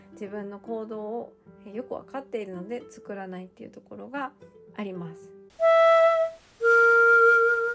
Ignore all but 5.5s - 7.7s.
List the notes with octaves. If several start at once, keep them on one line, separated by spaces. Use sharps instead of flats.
E5
A#4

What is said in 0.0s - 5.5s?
自分の行動をよく分かっているので作らないっていうところがあります。